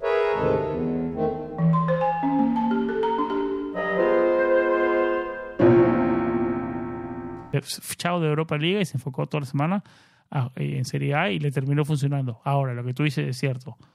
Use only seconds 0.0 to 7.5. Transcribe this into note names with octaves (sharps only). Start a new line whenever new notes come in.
G#4 A#4 B4 C#5 E5
D2 G#2 C3 D#3 G#3 A4
E2
D#3 A3 C4
E3
C6
C5
G#5
C#4
A#3
A5
G4
A4
A#5
D4
G4
G2 F#3 D#5
G#3 B3 F4 C5
A#1 E2 C3 F3 C#5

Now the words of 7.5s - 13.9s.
Chao de Europa Liga y se enfocó toda la semana en Serie A y le terminó funcionando. Ahora, lo que tú dices es cierto,